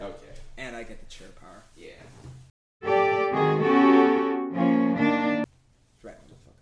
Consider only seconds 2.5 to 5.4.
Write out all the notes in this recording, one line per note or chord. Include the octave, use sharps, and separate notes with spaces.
G4 A4 D5
D#3 G#3 C4 F#4 G#4
B3 C#4 F#4 G4 A4
F3 A#3 C#4
D#3 A#3 D4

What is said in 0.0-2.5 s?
Okay. And I get the chair power. Yeah.